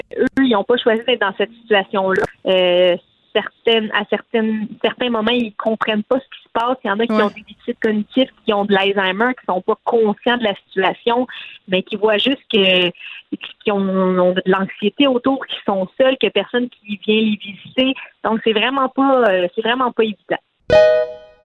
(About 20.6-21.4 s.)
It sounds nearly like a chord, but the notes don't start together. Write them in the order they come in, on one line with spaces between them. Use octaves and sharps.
B4 D#5 G#5